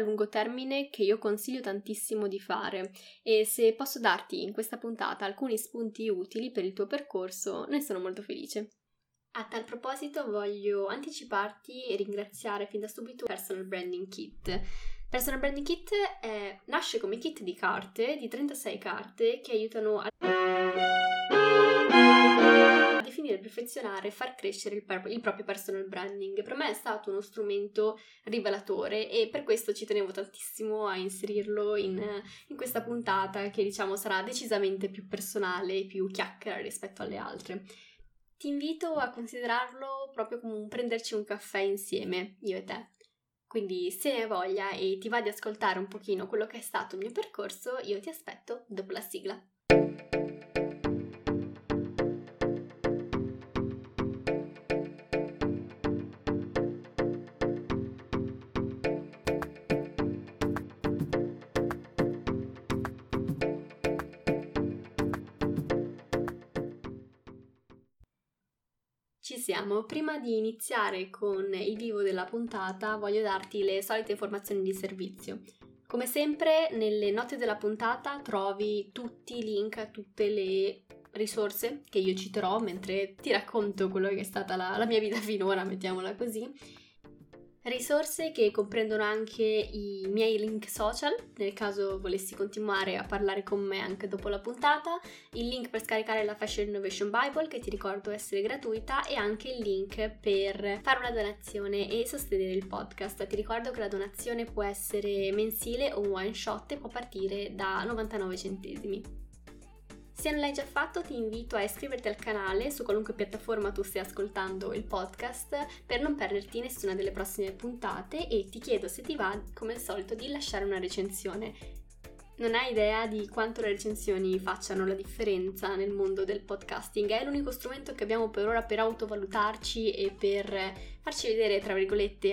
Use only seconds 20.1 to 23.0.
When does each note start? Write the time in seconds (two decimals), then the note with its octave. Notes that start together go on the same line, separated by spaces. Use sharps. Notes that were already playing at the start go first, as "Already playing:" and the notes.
20.22 F#3 F#4
20.78 F#5
21.31 D3 G#4 C5
21.91 B3 F4 G#5 C6
22.39 A#3 D#4 F4 C#5 G5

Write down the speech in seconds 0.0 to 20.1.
lungo termine che io consiglio tantissimo di fare e se posso darti in questa puntata alcuni spunti utili per il tuo percorso, ne sono molto felice. A tal proposito voglio anticiparti e ringraziare fin da subito Personal Branding Kit. Personal Branding Kit è, nasce come kit di carte, di 36 carte, che aiutano a